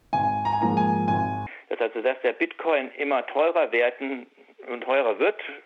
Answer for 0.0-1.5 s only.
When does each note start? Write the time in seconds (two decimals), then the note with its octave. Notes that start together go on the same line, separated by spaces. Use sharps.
0.13 G#1 G#5
0.45 A#5
0.53 G#5
0.60 G#2 F3 A#3 A#5
0.77 G#5
1.08 G#1 G#5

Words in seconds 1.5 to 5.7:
Das heißt, dass der Bitcoin immer teurer werden und teurer wird,